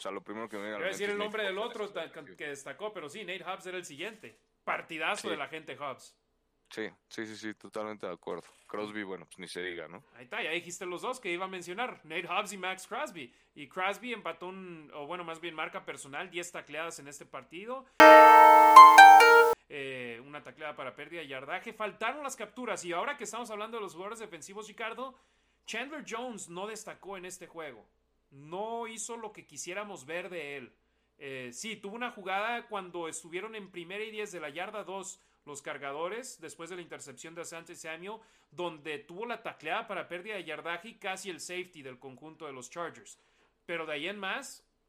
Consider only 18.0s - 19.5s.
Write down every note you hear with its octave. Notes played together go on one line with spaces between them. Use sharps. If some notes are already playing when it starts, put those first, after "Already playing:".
Already playing: A#3 D#4 A4 D#5
C6
G5
A#4